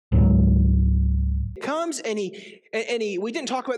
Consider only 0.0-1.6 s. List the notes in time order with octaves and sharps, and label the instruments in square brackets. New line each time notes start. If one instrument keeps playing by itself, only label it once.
[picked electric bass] C#2 G#2 F#3